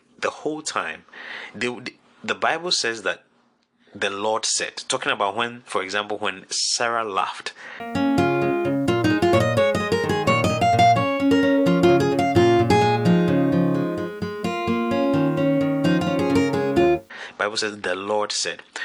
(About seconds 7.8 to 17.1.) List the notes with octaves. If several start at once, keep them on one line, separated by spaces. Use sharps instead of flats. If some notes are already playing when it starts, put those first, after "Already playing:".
Already playing: A#3
C#4
C#3 F4
G#3
C#3
A#2 F4
D#4
G#3
F4
A#2 C#5
D#5
G#3 C#5
D#5
G#3
A#4
D#3
G#4
A#2 C#5
D#5
A#2
F5
A#2
F5
C#4 C#5
C#4
A#4
C#4
F3 F4
F4
C#3
G#4
C#3
F5
A#2 F4
A#2
G#4
G#3
F3 D#4
C#3
F3
G#3
G#3
G#3
A#3 F4
A#3
C#4
D#3
C#4
D#3
F3 D#4
F4
C#4
G#4
C#3
A#4
G#3 G#4
D#2 F4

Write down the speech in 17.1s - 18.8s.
Bible says the Lord said.